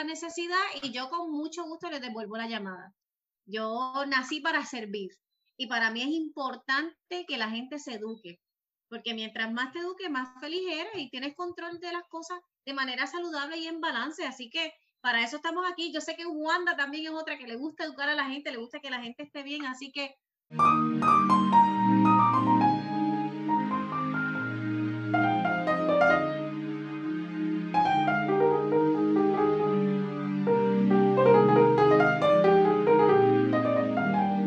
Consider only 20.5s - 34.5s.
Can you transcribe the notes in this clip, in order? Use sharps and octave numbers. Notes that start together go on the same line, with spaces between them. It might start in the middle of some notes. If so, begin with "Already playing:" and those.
Already playing: D#3 A#3 D#4
D6
D#6
D3 G3 A#3 D#4
D#6
D6
C6
A#5
A#2 G3 C4 D#4
D#6
D6
C6
A#5
D3 G#3 D#4 G#5
D#3 G#3 C4 A#5
C6
D6
F6
A#2 G#3 D#4 F6
F5
F3 G#3 C4 D#4 G5
F5
D#5
D5
F5
D3 G#3 D#4 D#5
F3 G#3 D#4
G#5
D3 G#3 D#4 G5
F5
G4
A#4
G#4
D#3 G#3 D#4 A#4
G#4
G4
G4
G#4
D3 G3 D4 G#4
C3 G3 A#3 D4 A#4
G4
C5
A#4
C3 D#3 G#3 D#4 G#4
G#4
A#4
G#4
D#5
F5
D3 F3 G#3 D#4 D5
G4
G#4
A#4
G#4
A#2 G#3 C4 D#4 G4
D#5
D5
D#5
D#3 G3 A#3 D4 F5
G#5
G5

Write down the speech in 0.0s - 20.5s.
necesidad y yo con mucho gusto les devuelvo la llamada. Yo nací para servir y para mí es importante que la gente se eduque, porque mientras más te eduque, más feliz eres y tienes control de las cosas de manera saludable y en balance. Así que para eso estamos aquí. Yo sé que Wanda también es otra que le gusta educar a la gente, le gusta que la gente esté bien, así que